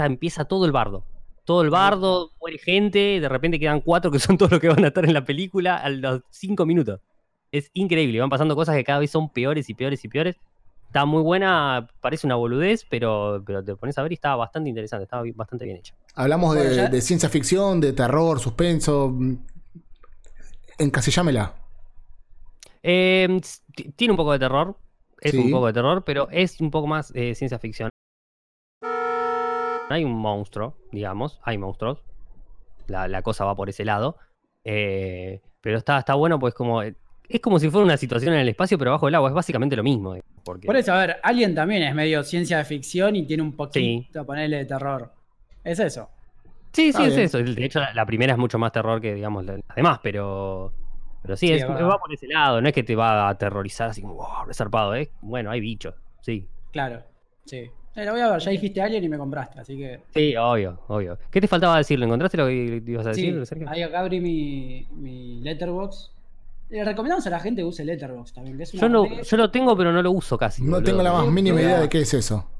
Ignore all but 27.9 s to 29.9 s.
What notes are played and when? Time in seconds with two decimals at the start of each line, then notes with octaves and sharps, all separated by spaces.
28.83 B3 A4 A#4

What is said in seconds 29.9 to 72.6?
Hay un monstruo, digamos. Hay monstruos. La, la cosa va por ese lado. Eh, pero está, está bueno, pues como. Es como si fuera una situación en el espacio, pero bajo el agua. Es básicamente lo mismo. eh, Porque, Por eso, a ver, Alien también es medio ciencia de ficción y tiene un poquito, ponerle de terror. Es eso. Sí, sí, es eso. De hecho, la, la primera es mucho más terror que, digamos, la- las demás, pero. Pero sí, Sí, es, va por ese lado, no es que te va a aterrorizar así como, wow, resarpado, ¿eh? Bueno, hay bichos, sí. Claro, sí. Eh, lo voy a ver, ya dijiste Alien y me compraste, así que. Sí, obvio, obvio. ¿Qué te faltaba decirle? ¿Encontraste lo que ibas a Sí, decir, Sergio? ahí acá abrí mi, mi Letterbox. Le recomendamos a la gente que use Letterbox también, que es una Yo, no, red- yo lo tengo, pero no lo uso casi. No boludo. tengo la más mínima idea de qué es eso.